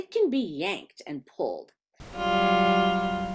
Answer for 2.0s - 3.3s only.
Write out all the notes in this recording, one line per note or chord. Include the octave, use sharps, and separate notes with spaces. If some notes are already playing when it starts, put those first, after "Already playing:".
F#3 G3 F4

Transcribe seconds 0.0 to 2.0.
it can be yanked and pulled.